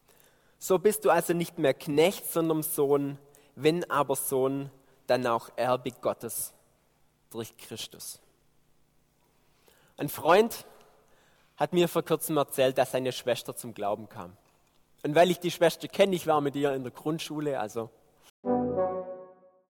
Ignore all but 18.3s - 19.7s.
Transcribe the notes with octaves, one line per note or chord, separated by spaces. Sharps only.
F#2 D3 G3 B3
F#3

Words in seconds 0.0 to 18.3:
So bist du also nicht mehr Knecht, sondern Sohn, wenn aber Sohn, dann auch Erbe Gottes durch Christus. Ein Freund hat mir vor kurzem erzählt, dass seine Schwester zum Glauben kam. Und weil ich die Schwester kenne, ich war mit ihr in der Grundschule, also